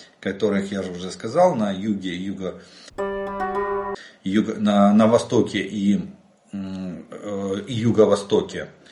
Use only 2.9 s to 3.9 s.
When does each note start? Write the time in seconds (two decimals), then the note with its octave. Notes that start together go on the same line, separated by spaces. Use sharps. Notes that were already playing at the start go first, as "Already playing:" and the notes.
2.98 G3 D5
3.27 G3
3.40 F#4
3.55 G3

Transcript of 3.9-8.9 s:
юго, на, на востоке и Э, и юго-востоке